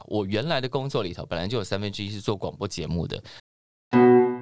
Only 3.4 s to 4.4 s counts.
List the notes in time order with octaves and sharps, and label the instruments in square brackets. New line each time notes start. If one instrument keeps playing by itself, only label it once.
[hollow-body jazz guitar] B2